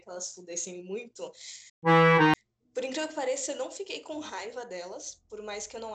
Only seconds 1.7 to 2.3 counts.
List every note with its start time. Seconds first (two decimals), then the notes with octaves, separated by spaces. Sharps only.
1.85 E3 E4
2.18 D#3 D#4